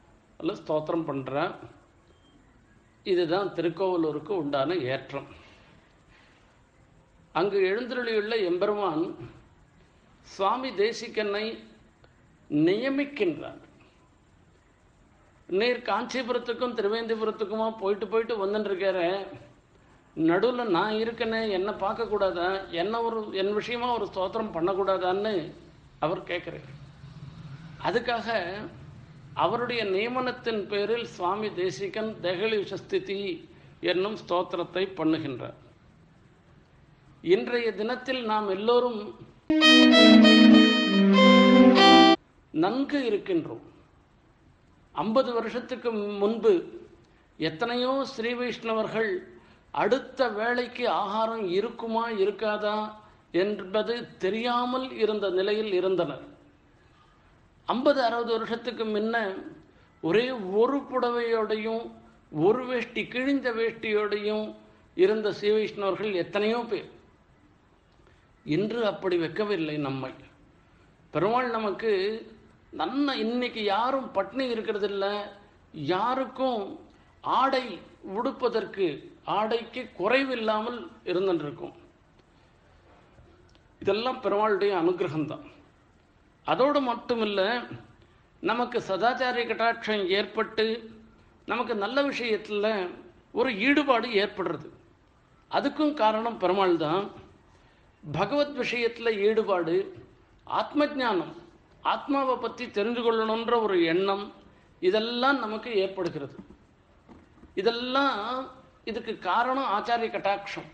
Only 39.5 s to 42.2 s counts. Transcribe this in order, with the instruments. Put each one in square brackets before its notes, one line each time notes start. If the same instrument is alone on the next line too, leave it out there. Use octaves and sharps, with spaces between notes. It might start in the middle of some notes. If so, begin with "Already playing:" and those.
Already playing: [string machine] D#4
[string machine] B3 [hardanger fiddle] D#5
[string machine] A3 [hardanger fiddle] E5
[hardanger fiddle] D#5
D#5
[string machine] G3
[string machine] B3 [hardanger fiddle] C5
[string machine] C4
[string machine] E4 [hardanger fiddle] G4